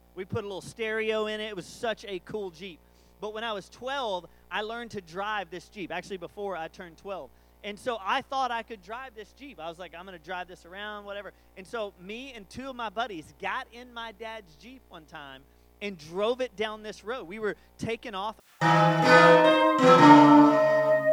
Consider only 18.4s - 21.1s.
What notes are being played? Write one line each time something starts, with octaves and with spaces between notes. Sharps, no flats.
D#3 G#5
E3 A3 B3 D#4
C5
E3 B3
C#3 A3 D4
D#5